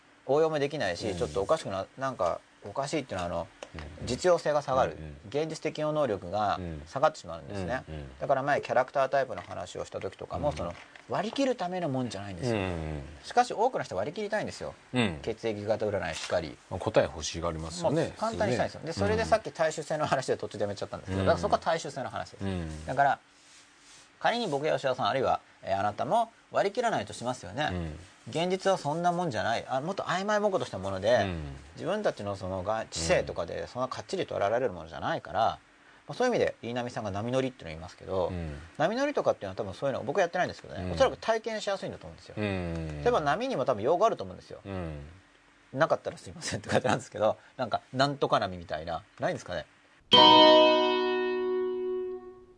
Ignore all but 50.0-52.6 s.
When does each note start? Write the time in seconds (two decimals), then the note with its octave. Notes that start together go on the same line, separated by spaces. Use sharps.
50.13 B3 D#4 F#4 G7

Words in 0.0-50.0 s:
応用もできないし、うん。ちょっとおかしくななんかおかしいっていうのはあの実用性が下がる、うん。うん現実的な能力がうん。下がってしまうんですね、だから前キャラクタータイプの話をした時とかも、うん。その割り切るためのもんじゃないんですうよ、んしかし多くの人は割り切りたいんですよ。うん。血液型占いしっかり、まあ答え欲しがりますよね。簡単にしたいんですよ。でそれでさっき大衆性の話で途中でやめちゃったんですけど、うん。だからそこは大衆性の話です、うん。だから仮に僕や吉田さんあるいは、えーあなたも割り切らないとしますよね、現実はそんなもんじゃない。あもっと曖昧模倣としたもので、うん。自分たちのそのが知性とかでそんなかっちり捉えられるものじゃないから、まあ、そういう意味で飯波さんが波乗りっていうのを言いますけど、うん。波乗りとかっていうのは多分そういうの僕はやってないんですけどね、うん。おそらく体験しやすいんだと思うんですよ、うん。例えば波にも多分用語あると思うんですよ、うん。なかったらすいませんって書いてあるんですけどなんかなんとか波みたいなないんですかね。